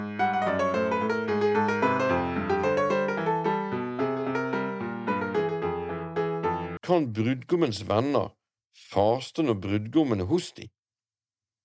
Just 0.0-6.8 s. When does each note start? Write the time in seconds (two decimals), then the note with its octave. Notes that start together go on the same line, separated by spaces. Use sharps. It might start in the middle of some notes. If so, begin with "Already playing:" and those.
Already playing: G#2
0.19 G3 F#5
0.33 F#5
0.42 D#5
0.46 F#2 D5
0.59 C#5
0.74 A2 C5
0.91 B4
1.01 A2
1.10 A#4
1.28 G#2 G#4
1.41 G#4
1.55 G#2 A4
1.68 A#4
1.82 C3 B4
2.00 C5
2.09 F2
2.36 G2
2.50 G4
2.63 D3 C5
2.77 C#5
2.90 G3 C5
3.08 A#4
3.17 E3
3.26 A4
3.44 G3 A4
3.72 B2
3.99 C3 G#4
4.17 G#4
4.26 C3
4.35 A#4
4.53 G3 A#4
4.80 A#2
5.07 G2 B4
5.21 A#4
5.34 E3 G#4
5.49 G#4
5.62 F2 G#4
5.89 E3
6.16 E3 G#4
6.43 F2 A4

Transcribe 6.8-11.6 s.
kan brudgommens venner faste når brudgommen er hos dem?